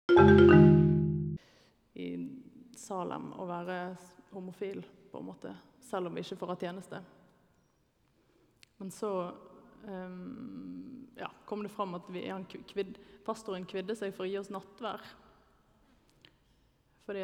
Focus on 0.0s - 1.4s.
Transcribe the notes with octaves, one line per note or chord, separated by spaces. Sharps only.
F4
F2 C#3 G#3 G4
G4
F4
D#3 G#3 D#4